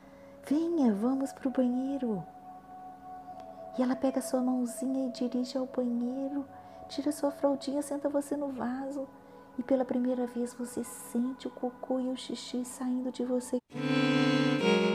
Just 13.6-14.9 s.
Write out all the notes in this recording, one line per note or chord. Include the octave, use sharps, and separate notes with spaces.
D3 B3 C4
F#3 G#3 A#4